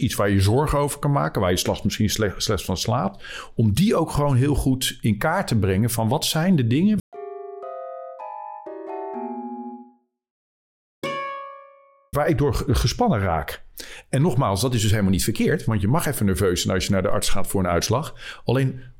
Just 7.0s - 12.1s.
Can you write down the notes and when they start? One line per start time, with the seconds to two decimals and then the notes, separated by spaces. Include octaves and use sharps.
7.13 G4 G#4 F5
7.63 C5 E5 F5 D#6
8.19 D#5 G#5 A5 B5
8.66 E4 F#4 G4 D5 D#5
8.87 G4 E5 F#5 A5
9.13 A#3 B3 F#4 G#5
11.03 C#5 D5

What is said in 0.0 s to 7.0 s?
Iets waar je zorgen over kan maken, waar je slechts misschien slecht, slechts van slaapt. Om die ook gewoon heel goed in kaart te brengen van wat zijn de dingen